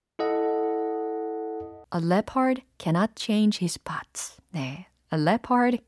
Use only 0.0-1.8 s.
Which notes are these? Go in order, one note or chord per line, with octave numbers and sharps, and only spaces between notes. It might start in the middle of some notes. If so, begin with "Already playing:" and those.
E4 A4 D#5 F#5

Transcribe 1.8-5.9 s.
A leopard cannot change his spots. 네. A leopard